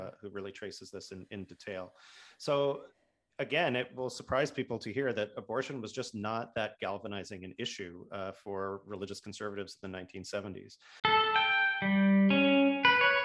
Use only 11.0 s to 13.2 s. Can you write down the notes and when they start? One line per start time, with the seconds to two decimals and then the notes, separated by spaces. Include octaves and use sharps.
11.05 A4
11.36 G5
11.82 G3
12.30 C#4
12.85 B4
13.01 C#5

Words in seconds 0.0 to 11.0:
uh, who really traces this in, in detail. So again, it will surprise people to hear that abortion was just not that galvanizing an issue uh, for religious conservatives in the 1970s.